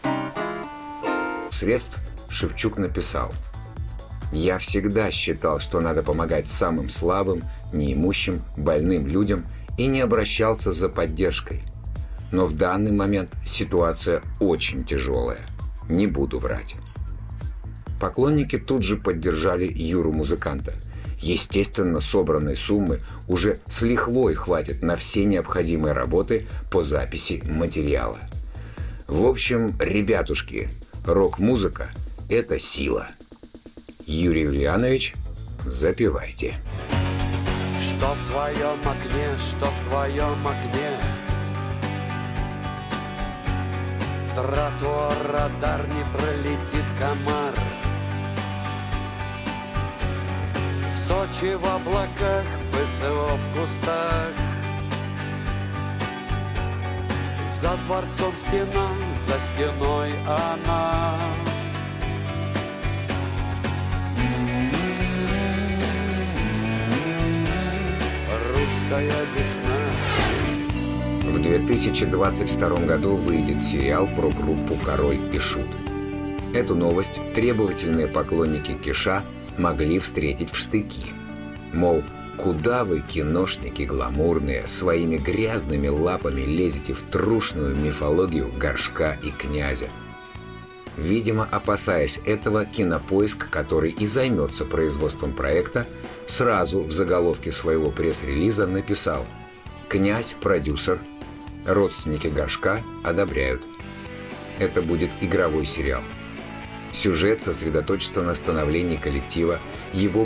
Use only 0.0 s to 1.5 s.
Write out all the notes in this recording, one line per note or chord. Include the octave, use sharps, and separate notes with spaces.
C3 G3 C#4 D#4 D5
E3 G#3 A3 C4 E4 F4
D4
C4 D#4 F4 A4 A#4 C5